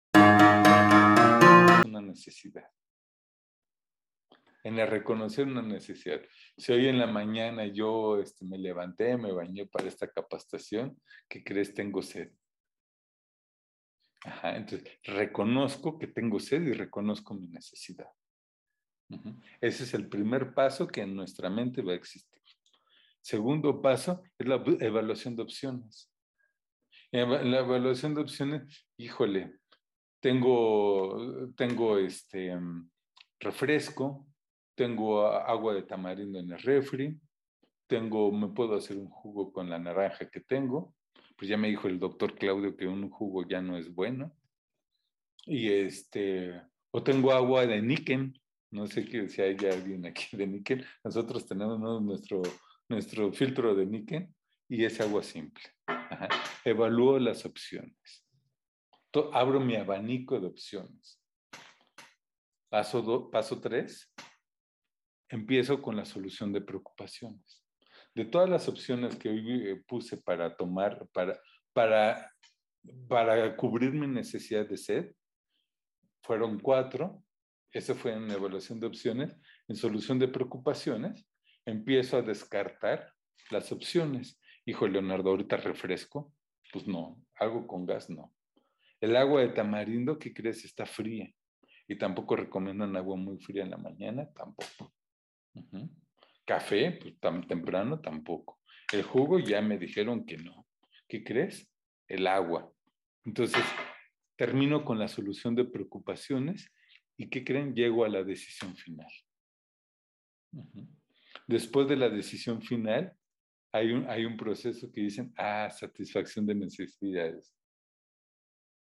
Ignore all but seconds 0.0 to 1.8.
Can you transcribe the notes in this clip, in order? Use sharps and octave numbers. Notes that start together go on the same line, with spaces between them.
G#2
G#2
G#2
G#2
A#2
F3
A#2